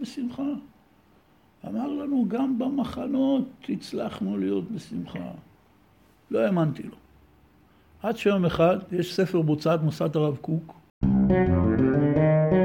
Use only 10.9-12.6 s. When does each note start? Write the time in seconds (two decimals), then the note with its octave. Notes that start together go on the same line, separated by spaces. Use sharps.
11.03 C2
11.30 F#3
11.46 F2
11.64 A2
11.78 C3
11.94 D3
12.16 D#3
12.51 F#3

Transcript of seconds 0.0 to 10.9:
בשמחה? אמר לנו, גם במחנות הצלחנו להיות בשמחה. לא האמנתי לו. עד שיום אחד יש ספר בוצעת מוסד הרב קוק,